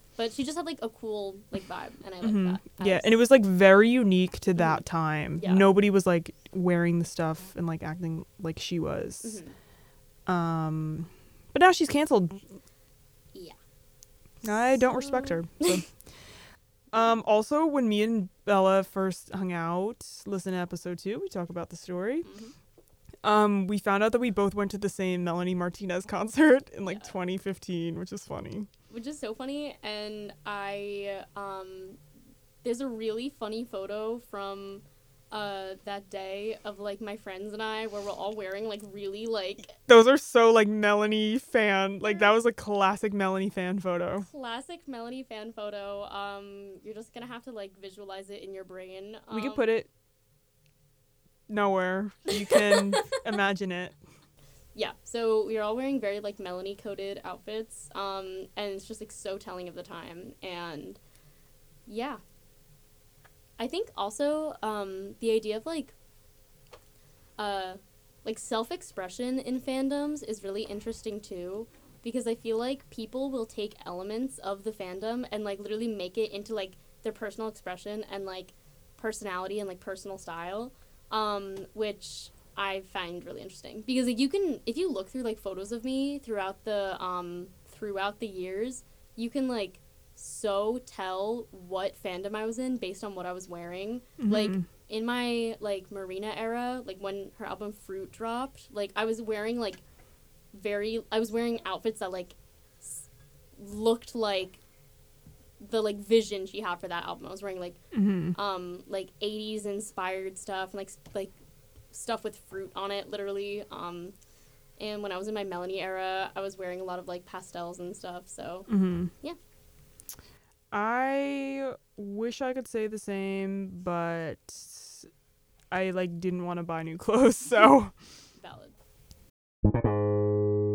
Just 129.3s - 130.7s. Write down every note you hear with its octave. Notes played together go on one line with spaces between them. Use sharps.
G#2
A#2
G#2